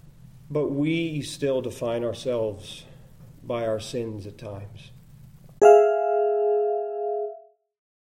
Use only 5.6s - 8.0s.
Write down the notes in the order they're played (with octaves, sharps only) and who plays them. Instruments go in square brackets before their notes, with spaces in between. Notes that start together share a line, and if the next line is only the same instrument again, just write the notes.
[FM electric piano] G#4 E5 F5